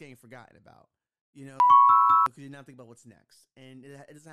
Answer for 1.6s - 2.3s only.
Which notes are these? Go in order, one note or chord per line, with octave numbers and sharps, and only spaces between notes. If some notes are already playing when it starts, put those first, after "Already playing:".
Already playing: B5
C#6
E6
E6